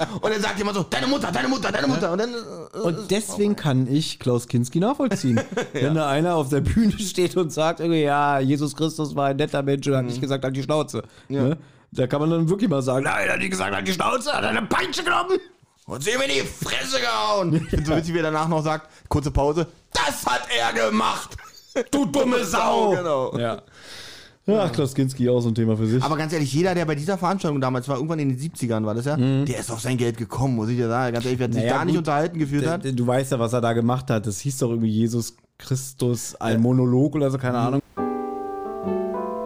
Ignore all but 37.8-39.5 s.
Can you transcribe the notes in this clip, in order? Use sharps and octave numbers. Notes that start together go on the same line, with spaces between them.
B3 D4 G4 G#4
A3
G3 F#4 A4
E4 F4 B4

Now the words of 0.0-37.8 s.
und dann sagt jemand so, deine Mutter, deine Mutter, deine Mutter. Und dann, äh, Und deswegen kann ich Klaus Kinski nachvollziehen. Wenn da einer auf der Bühne steht und sagt, ja, Jesus Christus war ein netter Mensch und hat nicht gesagt, halt die Schnauze. Ne? Da kann man dann wirklich mal sagen, nein, er hat nicht gesagt, halt die Schnauze, hat eine Peitsche genommen. und sie mir in die Fresse gehauen. Finde so witzig, wie er danach noch sagt, kurze Pause, das hat er gemacht. Du dumme Sau. Genau. Ja. Ja, Klaus Kinski auch so ein Thema für sich. Aber ganz ehrlich, jeder, der bei dieser Veranstaltung damals war, irgendwann in den 70ern war das ja, der ist auf sein Geld gekommen, muss ich dir sagen. Ganz ehrlich, wer sich Mhm. Naja, da nicht gut. unterhalten gefühlt hat. Du weißt ja, was er da gemacht hat. Das hieß doch irgendwie Jesus Christus, ein Monolog oder so, keine Ahnung.